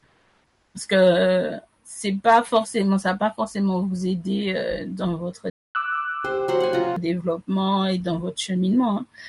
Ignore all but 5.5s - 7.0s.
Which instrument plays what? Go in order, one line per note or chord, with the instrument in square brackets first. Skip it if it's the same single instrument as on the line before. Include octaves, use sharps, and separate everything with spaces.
[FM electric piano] D6 E6 F#6
[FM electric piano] G4 [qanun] C5
[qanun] F#3 C5 F#5
F#5 G#5
F4 A#5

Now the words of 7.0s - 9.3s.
développement et dans votre cheminement. Hein.